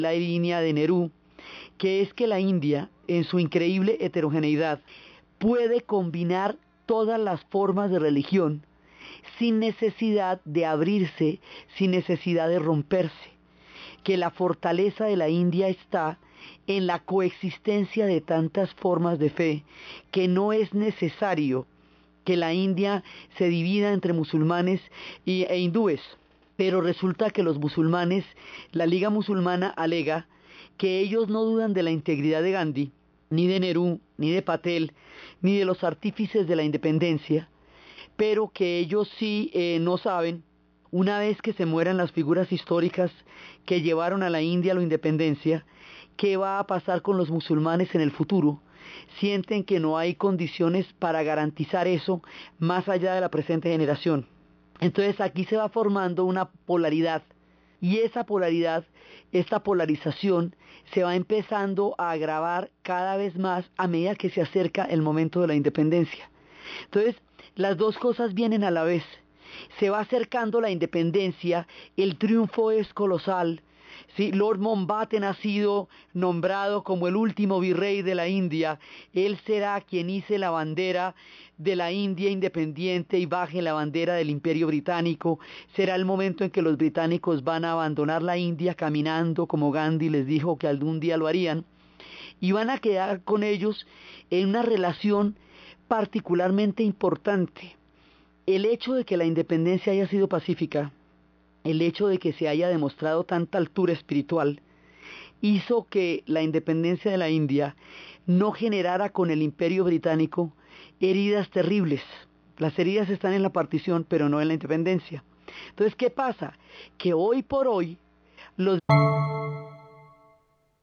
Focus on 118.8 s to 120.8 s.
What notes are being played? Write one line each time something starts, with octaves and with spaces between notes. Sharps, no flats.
D3 A4 E5 C#6 C7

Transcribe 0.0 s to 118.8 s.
la línea de Nehru, que es que la India, en su increíble heterogeneidad, puede combinar todas las formas de religión sin necesidad de abrirse, sin necesidad de romperse. Que la fortaleza de la India está en la coexistencia de tantas formas de fe, que no es necesario que la India se divida entre musulmanes e hindúes. Pero resulta que los musulmanes, la Liga Musulmana alega que ellos no dudan de la integridad de Gandhi, ni de Nehru, ni de Patel, ni de los artífices de la independencia, pero que ellos sí eh, no saben, una vez que se mueran las figuras históricas que llevaron a la India a la independencia, qué va a pasar con los musulmanes en el futuro. Sienten que no hay condiciones para garantizar eso más allá de la presente generación. Entonces aquí se va formando una polaridad y esa polaridad, esta polarización, se va empezando a agravar cada vez más a medida que se acerca el momento de la independencia. Entonces, las dos cosas vienen a la vez. Se va acercando la independencia, el triunfo es colosal. Sí, Lord Mountbatten ha sido nombrado como el último virrey de la India. Él será quien hice la bandera de la India independiente y baje la bandera del imperio británico. Será el momento en que los británicos van a abandonar la India caminando como Gandhi les dijo que algún día lo harían. Y van a quedar con ellos en una relación particularmente importante. El hecho de que la independencia haya sido pacífica, el hecho de que se haya demostrado tanta altura espiritual, hizo que la independencia de la India no generara con el imperio británico heridas terribles. Las heridas están en la partición, pero no en la independencia. Entonces, ¿qué pasa? Que hoy por hoy los